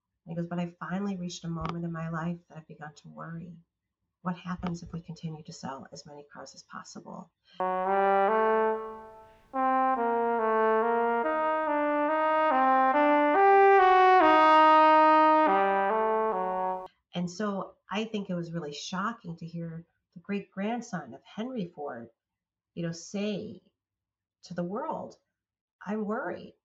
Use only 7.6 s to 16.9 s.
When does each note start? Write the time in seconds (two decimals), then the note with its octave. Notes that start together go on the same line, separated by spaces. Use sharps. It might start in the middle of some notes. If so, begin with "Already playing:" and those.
Already playing: F#3
7.86 G3
8.29 A3
9.55 C4
9.97 A#3
10.39 A3
10.83 A#3
11.24 D#4
11.67 D4
12.09 D#4
12.51 C4
12.94 D4
13.36 G4
13.79 F#4
14.21 D#4
15.48 G3
15.90 A3
16.32 F#3